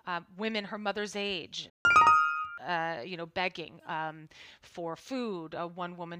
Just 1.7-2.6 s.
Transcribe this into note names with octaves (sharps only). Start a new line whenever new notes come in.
F6
D7
D#6
A#5
D#6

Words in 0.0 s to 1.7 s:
uh, women her mother's age,